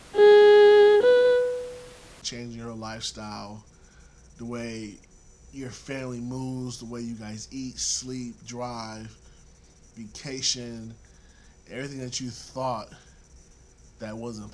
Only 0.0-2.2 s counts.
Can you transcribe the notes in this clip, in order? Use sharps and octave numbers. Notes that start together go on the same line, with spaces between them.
G#4
B4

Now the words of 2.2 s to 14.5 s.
changing your lifestyle, the way your family moves, the way you guys eat, sleep, drive, vacation, everything that you thought that wasn't